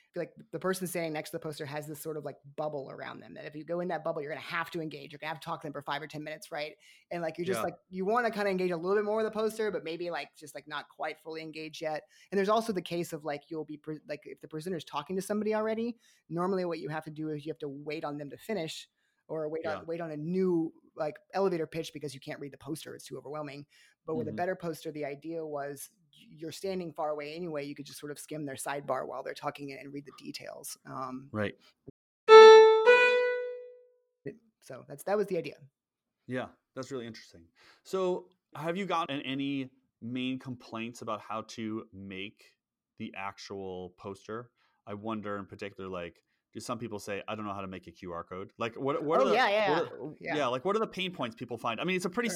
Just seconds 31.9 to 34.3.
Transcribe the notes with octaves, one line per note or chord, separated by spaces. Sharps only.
A4
B4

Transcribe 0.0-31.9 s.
like the person standing next to the poster has this sort of like bubble around them that if you go in that bubble, you're gonna have to engage. You're gonna have to talk to them for five or ten minutes, right? And like you're just yeah. like you want to kind of engage a little bit more with the poster, but maybe like just like not quite fully engaged yet. And there's also the case of like you'll be pre- like if the presenter's talking to somebody already, normally what you have to do is you have to wait on them to finish or wait yeah. on wait on a new like elevator pitch because you can't read the poster it's too overwhelming. But with mm-hmm. a better poster the idea was you're standing far away anyway you could just sort of skim their sidebar while they're talking and read the details um, right.